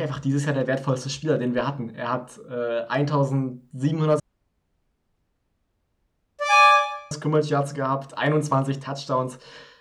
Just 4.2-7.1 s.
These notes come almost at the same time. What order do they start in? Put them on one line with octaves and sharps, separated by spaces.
D5 D6 G#5